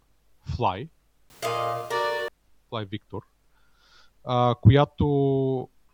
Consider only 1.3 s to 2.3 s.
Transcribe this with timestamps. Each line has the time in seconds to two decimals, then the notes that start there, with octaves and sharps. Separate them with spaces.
1.42 A#2 D#5 F5
1.90 F#4 A#4 D5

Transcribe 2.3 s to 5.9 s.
Fly Victor, а, която